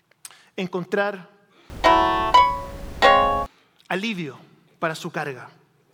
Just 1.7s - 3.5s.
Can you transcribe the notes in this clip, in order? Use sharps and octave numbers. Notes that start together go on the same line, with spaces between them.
F#3 A3 E4
C#5 B5
G#3 C4 C#5 F5